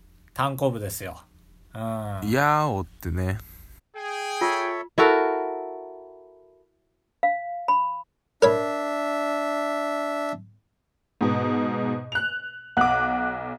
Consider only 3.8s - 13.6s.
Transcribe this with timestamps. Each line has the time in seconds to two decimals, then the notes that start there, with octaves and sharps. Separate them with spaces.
3.97 G#4 G5
4.41 F4 A4 C#5 E5
4.98 E4 F#4 A4 A#4
7.23 F5
7.68 B5
8.42 D4 A#4 C#5 E5 B5
11.21 G#2 B2
12.12 F#6 F7
12.77 B1 F#5 D6 F#6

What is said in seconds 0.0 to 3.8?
単行部ですよ。うん。いやーおってね